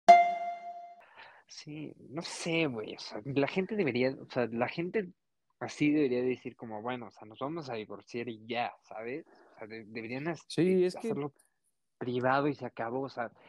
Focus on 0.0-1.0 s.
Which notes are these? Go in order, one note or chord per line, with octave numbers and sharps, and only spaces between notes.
F5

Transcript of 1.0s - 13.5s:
sí, no sé, güey, o sea, la gente debería, o sea, la gente así debería decir como, bueno, o sea, nos vamos a divorciar y ya, ¿sabes? O sea, de- deberían as- Sí, es que- hacerlo privado y se acabó, o sea,